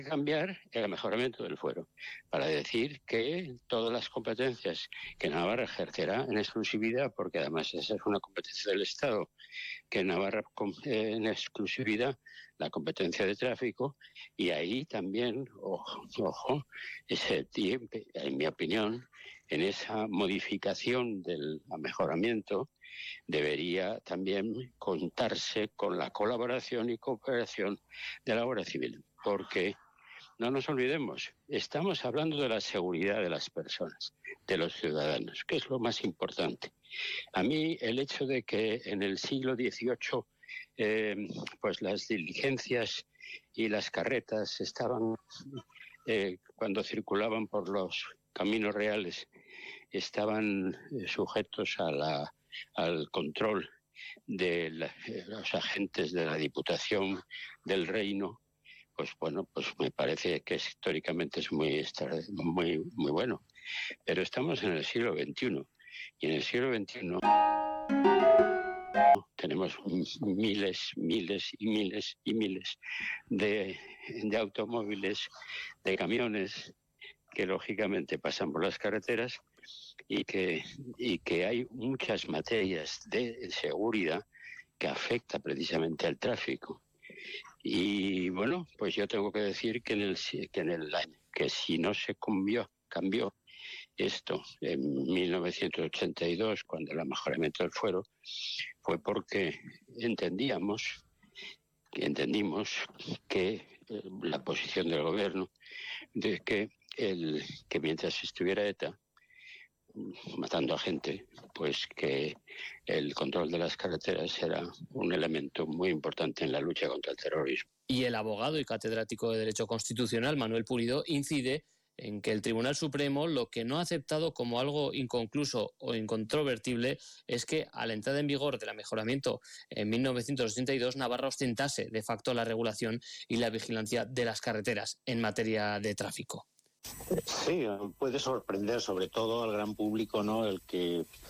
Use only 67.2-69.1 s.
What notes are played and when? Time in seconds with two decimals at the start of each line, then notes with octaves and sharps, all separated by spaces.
67.22 D#4 C#5 G#5 A#5
67.89 C#4
68.04 F#4 G4 A#5
68.20 G#4 E5 G5
68.38 F#4
68.94 C5 D#5 F5 G#5